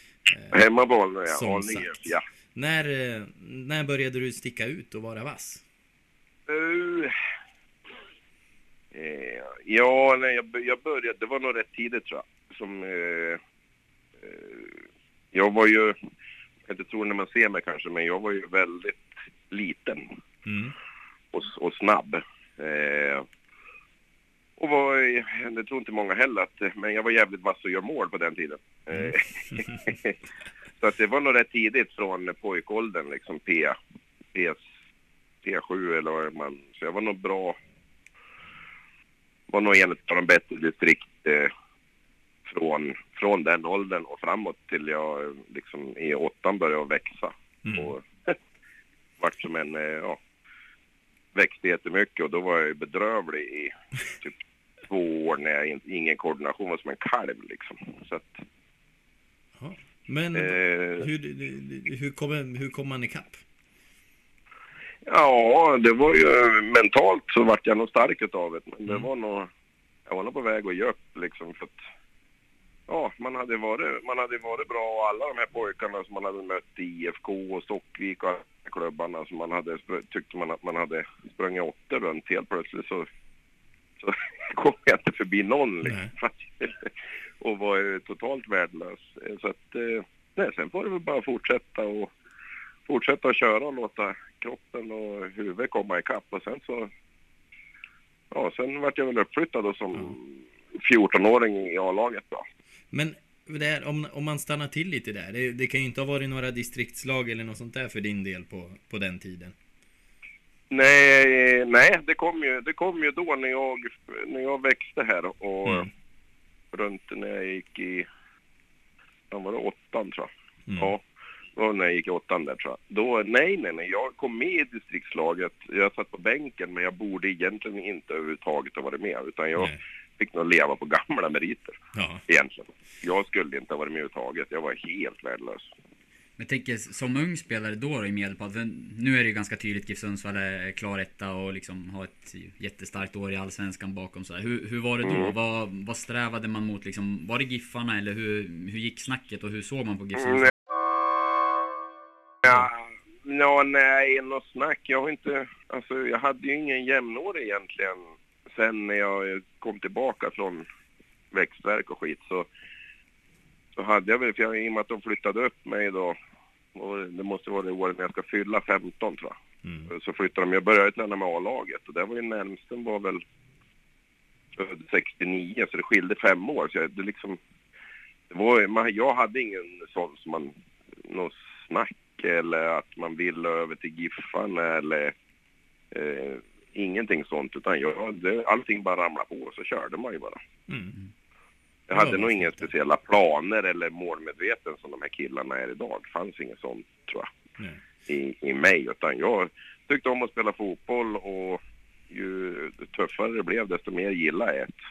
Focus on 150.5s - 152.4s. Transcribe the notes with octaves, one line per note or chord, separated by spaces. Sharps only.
E4 C5 D5 F#5 C#6